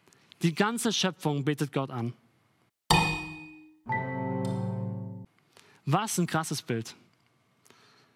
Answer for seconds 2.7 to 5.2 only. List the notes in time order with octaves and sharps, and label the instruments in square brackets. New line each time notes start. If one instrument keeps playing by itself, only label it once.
[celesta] D#4 D#7 [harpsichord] A#5
[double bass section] A2 C3 F#3 [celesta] A5 B6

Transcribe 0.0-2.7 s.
Die ganze Schöpfung betet Gott an.